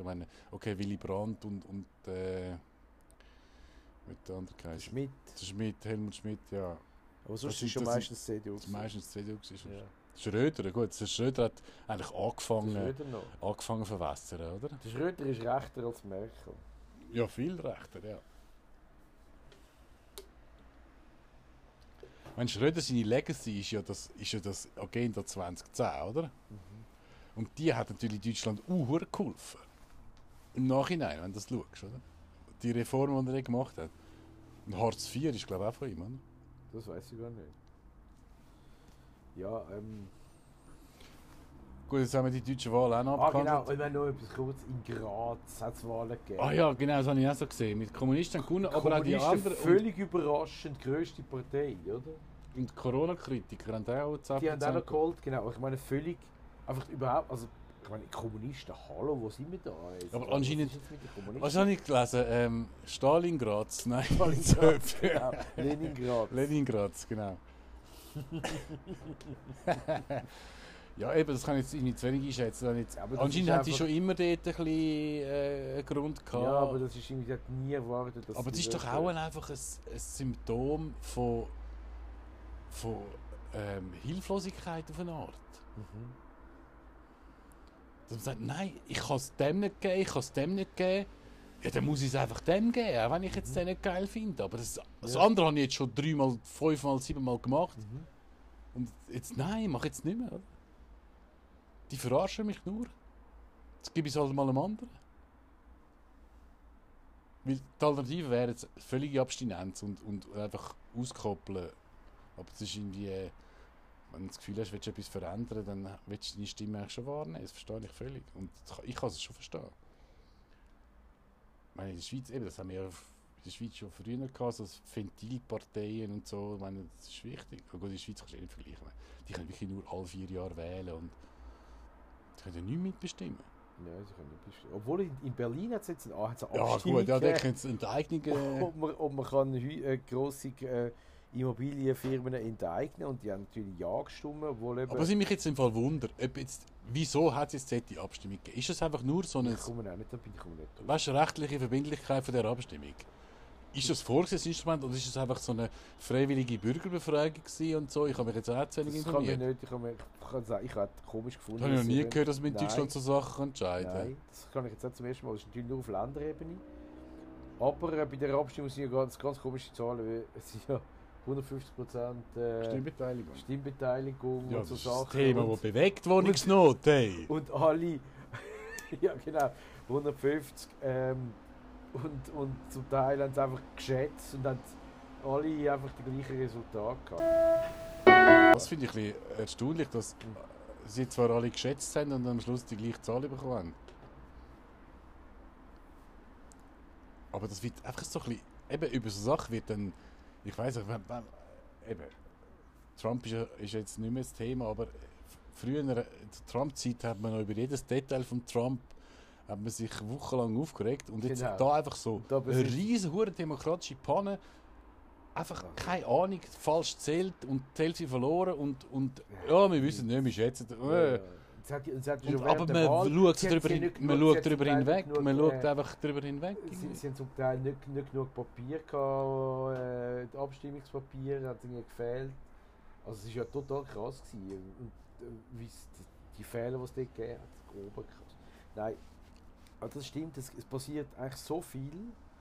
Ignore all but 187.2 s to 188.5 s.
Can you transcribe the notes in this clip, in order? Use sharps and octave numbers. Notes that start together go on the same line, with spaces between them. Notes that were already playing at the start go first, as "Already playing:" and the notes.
Already playing: E4
F#4 F#5
E4 E5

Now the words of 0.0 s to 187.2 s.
Ich meine, okay, Willy Brandt und, und äh, mit der andere Der Kreis. Schmidt. Schmidt, Helmut Schmidt, ja. Aber Das sonst sind- ist schon das meistens CDU. Das meistens CDU gewesen. Ja. Schröder, gut, der Schröder hat eigentlich angefangen, Schröder noch. angefangen zu verwässern, oder? Der Schröder ist rechter als Merkel. Ja, viel rechter, ja. Wenn Schröder seine Legacy ist ja das, ist ja das Agenda 2010, oder? Und die hat natürlich Deutschland auch geholfen. Im Nachhinein, wenn du das schaust, oder? Die Reformen, die er gemacht hat. Und Hartz IV ist, glaube ich, auch von ihm, oder? Das weiß ich gar nicht. Ja, ähm. Gut, jetzt haben wir die deutsche Wahl auch noch Ah, genau. Und wenn noch etwas kurz in Graz hat es Wahlen gegeben. Ah ja, genau, das habe ich auch so gesehen. Mit Kommunisten gewonnen, aber auch die Kommunisten anderen. völlig überraschend grösste Partei, oder? Und, Corona-Kritiker haben auch 10% Die haben auch noch geholt, genau. Ich meine, völlig. Einfach überhaupt. Also, ich meine, Kommunisten, hallo, wo sind wir da? Jetzt? Aber Was anscheinend- jetzt mit den Kommunisten? Was habe ich gelesen? Ähm, Stalingrad, nein, Stalingrad, so- genau. Leningrad. Leningrad, genau. Ja, eben, das kann ich jetzt irgendwie zu wenig einschätzen. Jetzt, aber das anscheinend ist haben sie schon immer dort ein bisschen äh, einen Grund gehabt. Ja, aber das ist irgendwie, hat nie erwartet, dass Aber das ist doch auch ein, einfach ein, ein Symptom von, von ähm, Hilflosigkeit auf eine Art. Mhm. Dass man sagt, nein, ich kann es dem nicht geben, ich kann es dem nicht geben. Ja, dann muss ich es einfach dem geben, auch wenn ich jetzt den nicht geil finde. Aber das, das Ja. andere habe ich jetzt schon dreimal, fünfmal, siebenmal gemacht. Mhm. Und jetzt, nein, mach jetzt nicht mehr. Oder? Die verarschen mich nur. Jetzt gebe ich es halt mal einem anderen. Weil die Alternative wäre jetzt völlige Abstinenz und, und einfach auskoppeln. Aber es ist irgendwie, äh, wenn du das Gefühl hast, willst du etwas verändern, dann willst du deine Stimme eigentlich schon wahrnehmen. Das verstehe ich völlig. Und ich kann es schon verstehen. Meine, in der Schweiz, eben, das haben wir ja in der Schweiz schon früher gehabt, so Ventilparteien und so. Ich meine, das ist wichtig. Gut, in der Schweiz kannst du eh nicht vergleichen. Die können wirklich nur alle vier Jahre wählen und die können ja nichts mitbestimmen. Nein, sie können nicht bestimmen. Obwohl in, in Berlin hat es jetzt eine, eine Ja Abstimmung gut, ja, da können sie Enteignungen... ob, man, ob man kann äh, grosse äh, Immobilienfirmen enteignen und die haben natürlich Ja gestimmt, obwohl eben... Aber was ich mich jetzt im Fall wundere, ob jetzt, wieso hat es jetzt die Abstimmung gegeben? Ist es einfach nur so eine ich komme auch nicht dabei, ich komme nicht drauf. weißt, du, rechtliche Verbindlichkeit von der Abstimmung? Ist das vorgesehen, das Instrument, oder ist es einfach so eine freiwillige Bürgerbefragung und so? Ich habe mich jetzt auch zu wenig Das kann mich informiert. nicht, ich kann, mir, ich kann sagen, ich habe es komisch gefunden. Das habe ich noch nie gehört, dass man in. Deutschland so Sachen entscheiden Nein, das kann ich jetzt auch zum ersten Mal. Das ist natürlich nur auf Länderebene. Aber äh, bei der Abstimmung sind ja ganz, ganz komische Zahlen. weil Es sind ja 150 Prozent äh, Stimmbeteiligung. Stimmbeteiligung Ja, und das so ist das Sachen. Thema, und, das bewegt Wohnungsnot, hey. und alle, ja genau, 150 ähm, und, und zum Teil haben sie einfach geschätzt und haben alle einfach die gleichen Resultate gehabt.